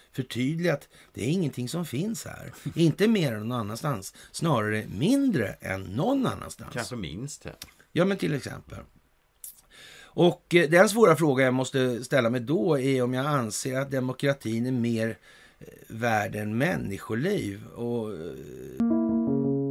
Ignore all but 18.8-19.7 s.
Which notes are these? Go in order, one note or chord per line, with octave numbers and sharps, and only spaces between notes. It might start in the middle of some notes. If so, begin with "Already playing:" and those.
Already playing: A#3
E4
A#3
C#3
C#3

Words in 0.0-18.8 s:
förtydliga att det är ingenting som finns här. Inte mer än någon annanstans, snarare mindre än någon annanstans. Kanske minst här. Ja, men till exempel. Och eh, den svåra fråga jag måste ställa mig då är om jag anser att demokratin är mer värd än människoliv? Och eh,